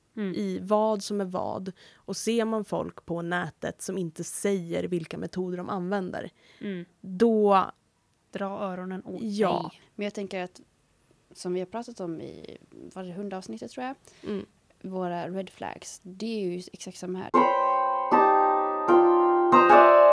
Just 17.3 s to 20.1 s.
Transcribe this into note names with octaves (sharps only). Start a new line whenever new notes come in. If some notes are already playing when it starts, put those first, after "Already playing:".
C5 C#5 G5 B5
D#4 G4 A5
F4 G5
C5 D#5 G5 A#5
D5 E5 F#5 G#5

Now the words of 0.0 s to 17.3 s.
Mm. i vad som är vad. Och ser man folk på nätet som inte säger vilka metoder de använder, Mm. då Dra öronen åt Ja. dig. Men jag tänker att, som vi har pratat om i var det hundavsnittet tror jag, mm, våra red flags, det är ju exakt samma här.